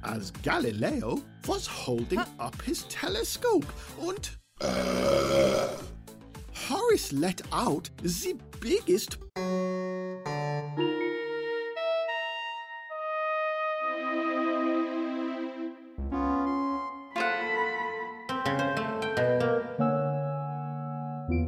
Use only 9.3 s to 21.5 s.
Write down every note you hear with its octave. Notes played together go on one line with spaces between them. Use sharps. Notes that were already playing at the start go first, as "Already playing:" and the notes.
F#3
D3
D#4 F4 A#4 F7
C#7
E5
A#5
D#5
C4 E4
C#2
B3 C#4 F4
C6
A#3 F4 A4 C5 F#5 B5
C4
C#3
C5
A3
G5
B2
A#3
D3 A#3 C#5 F#5 G#5 E6
E2 B3 F4 D7